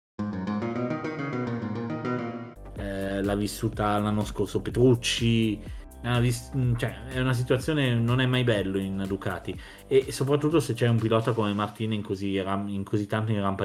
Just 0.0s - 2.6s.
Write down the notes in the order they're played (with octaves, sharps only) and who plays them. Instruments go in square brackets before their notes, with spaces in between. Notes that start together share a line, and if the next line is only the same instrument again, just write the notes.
[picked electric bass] G#2
F#2
G#2
A#2
B2
D#3
D#3
C#3
B2
A#2
G#2
A#2
D#3
B2
A#2